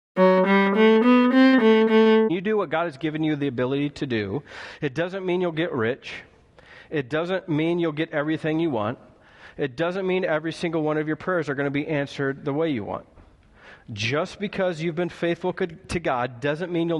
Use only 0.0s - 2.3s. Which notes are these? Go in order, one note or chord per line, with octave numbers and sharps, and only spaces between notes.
F#3
G3
A3
B3
C4
A3
A3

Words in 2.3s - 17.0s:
you do what God has given you the ability to do, it doesn't mean you'll get rich. It doesn't mean you'll get everything you want. It doesn't mean every single one of your prayers are going to be answered the way you want. Just because you've been faithful to God doesn't mean you'll